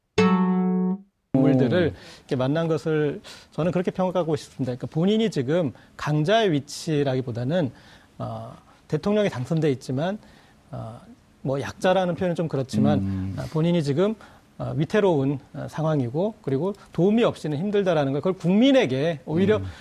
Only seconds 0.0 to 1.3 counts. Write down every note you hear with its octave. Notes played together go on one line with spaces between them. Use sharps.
F#3 A4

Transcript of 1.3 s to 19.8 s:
인물들을 이렇게 만난 것을 저는 그렇게 평가하고 싶습니다. 그러니까 본인이 지금 강자의 위치라기보다는 어, 대통령이 당선돼 있지만 어, 뭐 약자라는 표현은 좀 그렇지만 음. 어, 본인이 지금 어, 위태로운 어, 상황이고 그리고 도움이 없이는 힘들다라는 걸 그걸 국민에게 오히려 음.